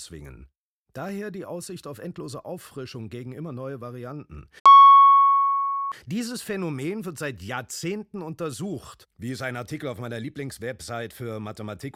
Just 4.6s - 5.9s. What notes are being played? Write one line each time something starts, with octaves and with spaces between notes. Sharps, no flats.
C#6